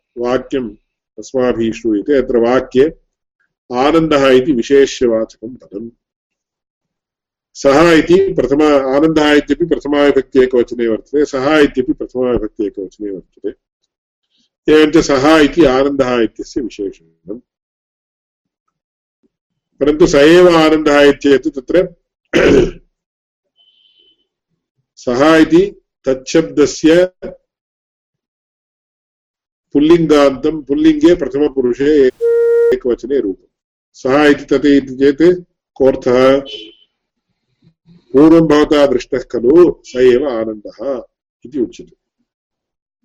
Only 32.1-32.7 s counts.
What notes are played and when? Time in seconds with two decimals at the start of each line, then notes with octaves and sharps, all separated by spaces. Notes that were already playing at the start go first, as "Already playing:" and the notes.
32.21 A#4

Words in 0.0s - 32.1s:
वाक्यम् अस्माभिः श्रूयते अत्र वाक्ये आनन्दः इति विशेष्यवाचकं पदम्। सः इति प्रथम, आनन्दः इत्यपि प्रथमाविभक्ति एकवचने वर्तते, सः इत्यपि प्रथमाविभक्ति एकवचने वर्तते। एवञ्च सः इति आनन्दः इत्यस्य विशेषणम्। परन्तु स एव आनन्दः इत्येतत् तत्र सः इति तच्छब्दस्य पुल्लिङ्गान्तं, पुल्लिङ्गे प्रथमपुरुषे